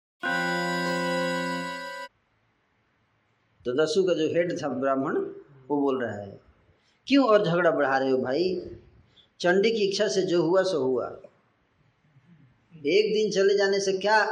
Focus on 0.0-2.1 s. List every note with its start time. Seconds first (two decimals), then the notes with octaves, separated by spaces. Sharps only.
0.23 F2 C4 F4 C#5 B5 F#6 G6
0.86 C5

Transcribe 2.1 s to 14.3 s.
तो दसू का जो हेड था ब्राह्मण, वो बोल रहा है, क्यों और झगड़ा बढ़ा रहे हो भाई? चंडी की इच्छा से जो हुआ, सो हुआ। एक दिन चले जाने से क्या